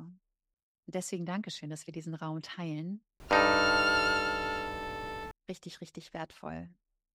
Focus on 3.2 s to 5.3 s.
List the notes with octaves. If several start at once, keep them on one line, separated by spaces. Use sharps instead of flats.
G2 D#4 A4 F6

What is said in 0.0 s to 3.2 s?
Und deswegen Dankeschön, dass wir diesen Raum teilen.